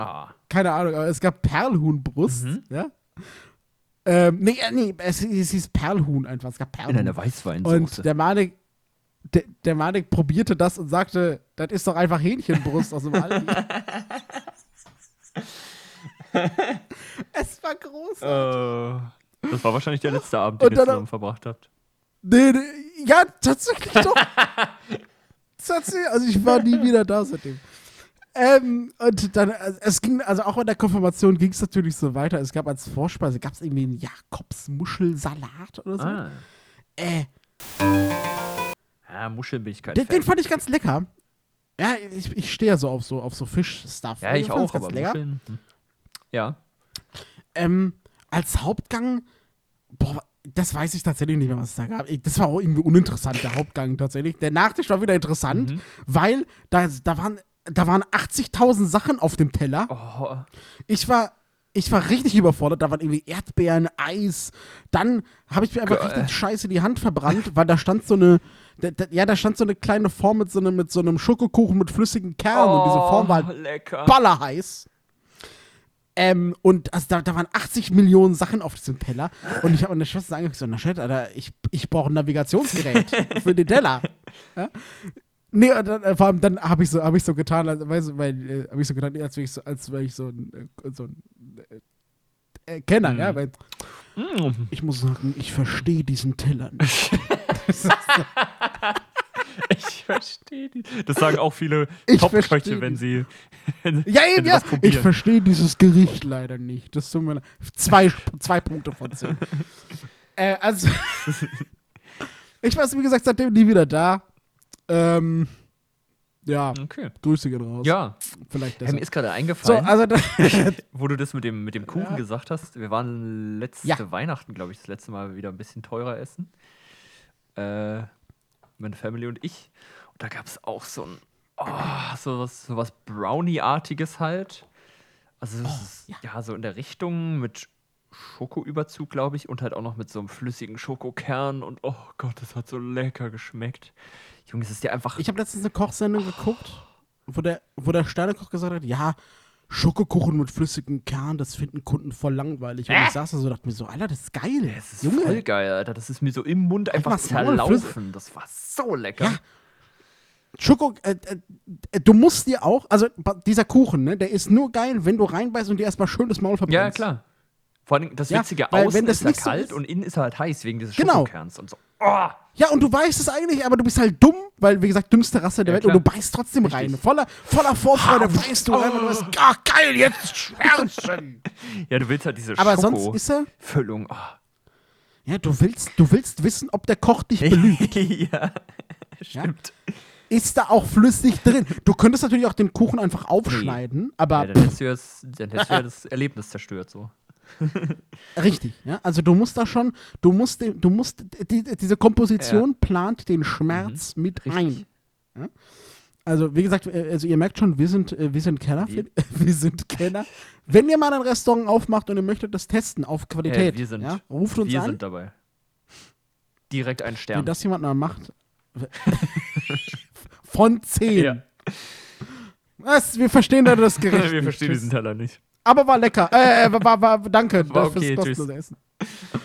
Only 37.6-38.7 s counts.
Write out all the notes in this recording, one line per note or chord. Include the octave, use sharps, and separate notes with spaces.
G2
G#5
F3
F3
A#3
B4